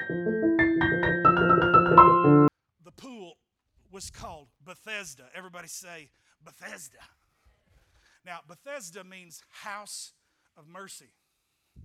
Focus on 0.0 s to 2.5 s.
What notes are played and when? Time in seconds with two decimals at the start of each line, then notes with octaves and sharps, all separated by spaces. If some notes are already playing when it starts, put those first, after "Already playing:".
Already playing: G6 A#6
0.09 F3
0.26 A3
0.42 E4
0.59 E4 A6 C7
0.76 F3
0.81 G6 A#6
0.92 F3
1.03 G6 A#6
1.09 F3
1.25 F3 E6
1.37 F3 F6
1.49 E6
1.58 F3 F6
1.74 F3 E6
1.86 F6
1.91 F3
1.97 C6 E6
2.08 F3
2.24 D3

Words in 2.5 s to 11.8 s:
the pool was called Bethesda. Everybody say Bethesda. Now, Bethesda means house of mercy.